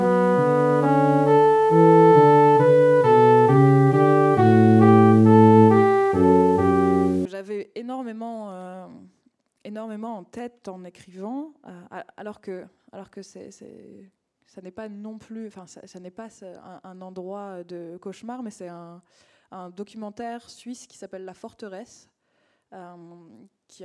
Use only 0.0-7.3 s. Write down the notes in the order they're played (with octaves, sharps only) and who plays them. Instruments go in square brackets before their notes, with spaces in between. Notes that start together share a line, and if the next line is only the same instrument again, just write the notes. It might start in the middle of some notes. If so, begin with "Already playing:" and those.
Already playing: [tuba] F#3 [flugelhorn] B3
[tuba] D3
[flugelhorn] C#4
A4
[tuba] E3 [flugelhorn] A4
[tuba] D3
[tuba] D3 [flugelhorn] B4
[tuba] B2 [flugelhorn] A4
[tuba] C#3 [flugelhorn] G4
[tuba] D3 [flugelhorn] G4
[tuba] A2 [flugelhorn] F#4
[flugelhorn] G4
A4
G4
[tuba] F#2 [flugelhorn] A4
[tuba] F#2 [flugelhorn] G4